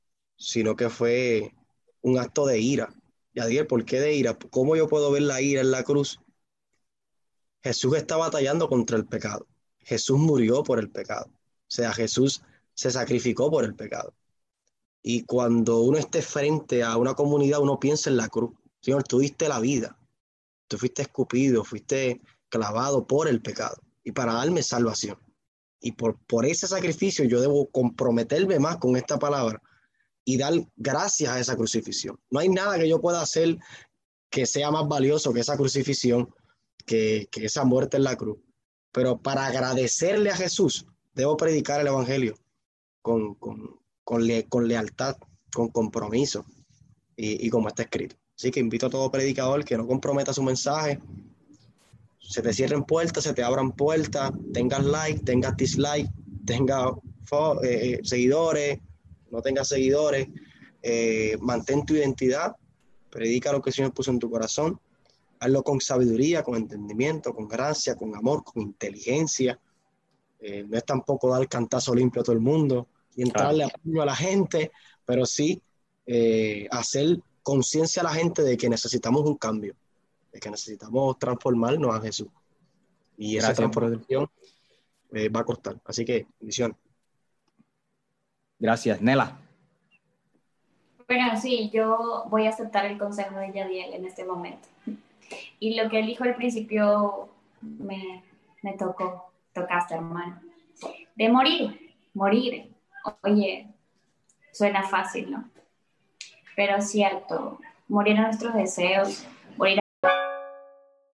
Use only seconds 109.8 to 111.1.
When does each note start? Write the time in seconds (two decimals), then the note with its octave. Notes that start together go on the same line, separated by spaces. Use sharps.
110.04 C#5 F#5 G#5 D6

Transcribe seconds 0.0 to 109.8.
sino que fue un acto de ira. Y Adiel, ¿por qué de ira? ¿Cómo yo puedo ver la ira en la cruz? Jesús está batallando contra el pecado. Jesús murió por el pecado. O sea, Jesús se sacrificó por el pecado. Y cuando uno esté frente a una comunidad, uno piensa en la cruz. Señor, tú diste la vida. Tú fuiste escupido, fuiste clavado por el pecado y para darme salvación. Y por, por ese sacrificio yo debo comprometerme más con esta palabra y dar gracias a esa crucifixión. No hay nada que yo pueda hacer que sea más valioso que esa crucifixión, que, que esa muerte en la cruz. Pero para agradecerle a Jesús, debo predicar el Evangelio con, con, lealtad, con compromiso y, como está escrito. Así que invito a todo predicador que no comprometa su mensaje, se te cierren puertas, se te abran puertas, tengas like, tengas dislike, tengas eh, eh, seguidores, no tengas seguidores, eh, mantén tu identidad, predica lo que el Señor puso en tu corazón, hazlo con sabiduría, con entendimiento, con gracia, con amor, con inteligencia. no es tampoco dar cantazo limpio a todo el mundo, y entrarle a a la gente, pero sí eh, hacer conciencia a la gente de que necesitamos un cambio, de que necesitamos transformarnos a Jesús. Y esa transformación eh, va a costar. Así que, bendición. Gracias. Nela. Bueno, sí, yo voy a aceptar el consejo de Yadiel en este momento. Y lo que él dijo al principio me, me tocó, tocaste, hermano. De morir, morir. Oye, suena fácil, ¿no? Pero es cierto, morir a nuestros deseos, morir